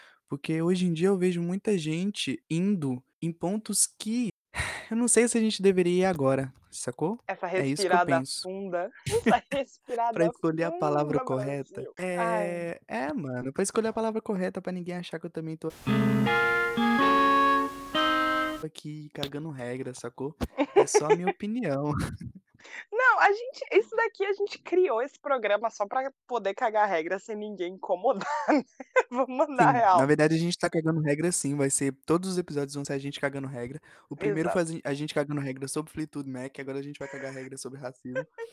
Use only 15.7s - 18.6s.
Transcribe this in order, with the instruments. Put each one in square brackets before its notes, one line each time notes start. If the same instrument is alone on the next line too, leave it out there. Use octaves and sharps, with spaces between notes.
[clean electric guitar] C3 G#3 A3
[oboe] F4 [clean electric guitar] A#4 G#5
[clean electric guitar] A#3 [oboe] G#4
[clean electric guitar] C#4 F#4 A4 [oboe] C#5
[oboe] C4 [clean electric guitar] D#4 D#5